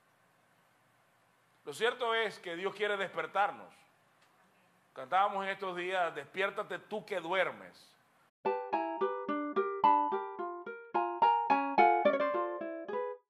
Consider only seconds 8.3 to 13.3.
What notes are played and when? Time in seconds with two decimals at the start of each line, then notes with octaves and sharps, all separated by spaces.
8.45 G4 B4 G5 A5
8.73 E4 G#5 A#5
9.01 G4 B4
9.28 D4
9.56 G4 A#4
9.84 D4 A5 B5
10.12 G4 A#4
10.39 F4
10.66 A#4
10.94 F4 G#5 A#5
11.22 A#4 G#5 A#5
11.50 C#4 G#5 A#5
11.78 F4 A4 F#5 G#5
12.05 C#4 D5
12.13 C#5
12.20 C5 D5
12.33 F4 A4
12.61 E4
12.88 G#4 B4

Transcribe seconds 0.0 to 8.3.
Lo cierto es que Dios quiere despertarnos. Cantábamos en estos días, despiértate tú que duermes.